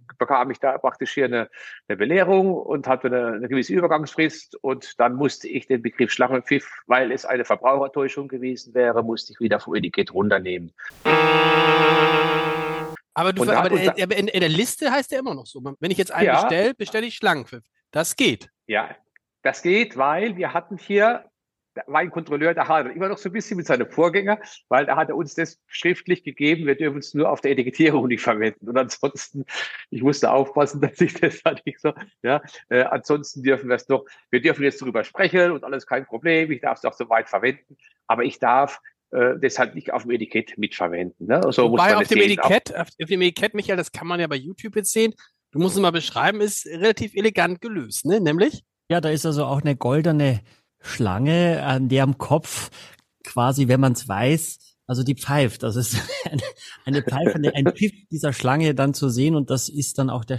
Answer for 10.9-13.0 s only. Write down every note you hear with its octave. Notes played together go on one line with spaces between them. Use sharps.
D#3 E3